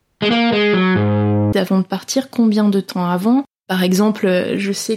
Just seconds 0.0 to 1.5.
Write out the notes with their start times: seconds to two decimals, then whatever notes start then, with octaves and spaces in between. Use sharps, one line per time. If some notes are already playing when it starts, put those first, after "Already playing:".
0.22 G#3
0.31 A#3
0.52 G#3
0.73 F#3
0.95 G#2